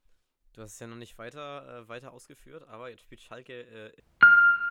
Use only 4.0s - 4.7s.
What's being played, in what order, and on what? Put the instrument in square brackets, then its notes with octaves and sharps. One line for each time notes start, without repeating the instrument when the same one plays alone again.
[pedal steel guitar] F6